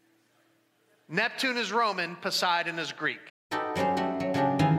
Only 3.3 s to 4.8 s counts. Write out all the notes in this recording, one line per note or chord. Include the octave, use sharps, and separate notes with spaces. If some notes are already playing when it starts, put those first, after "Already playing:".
D#4 F#4 G4 A4 B4
F#3 G3 C#4 G4 C5
A3 F#4 G4
F#3
C#3 F#3 G#3 D4 G4
D#3 E3 D#4 E4 F5 G#5